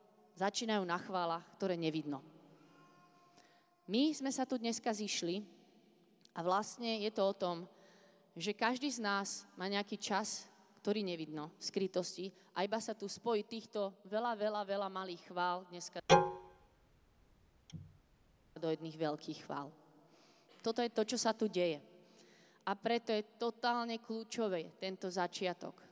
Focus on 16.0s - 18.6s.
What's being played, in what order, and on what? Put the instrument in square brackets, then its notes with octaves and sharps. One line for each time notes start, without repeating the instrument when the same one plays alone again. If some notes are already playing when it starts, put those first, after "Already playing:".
[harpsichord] F#4 G4 A#4 C5 G#5